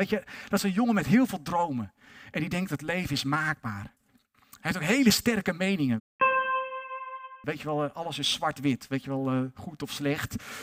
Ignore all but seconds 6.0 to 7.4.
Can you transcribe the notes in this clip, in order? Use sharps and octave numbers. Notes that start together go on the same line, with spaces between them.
C5